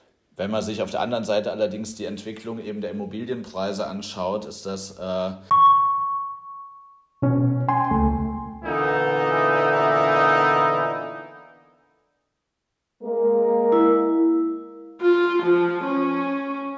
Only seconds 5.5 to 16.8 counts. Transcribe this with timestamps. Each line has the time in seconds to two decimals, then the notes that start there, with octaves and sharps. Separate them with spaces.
5.51 C#6
7.22 B2 C#4
7.68 G5 G#5 C6
7.91 C#2 A3
8.64 A#2 D3 E3 B3 D#4 E4
13.03 G#3 A#3 A#4
13.72 E4
15.01 F4
15.43 F3
15.85 C#4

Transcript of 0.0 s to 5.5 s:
Wenn man sich auf der anderen Seite allerdings die Entwicklung eben der Immobilienpreise anschaut, ist das äh,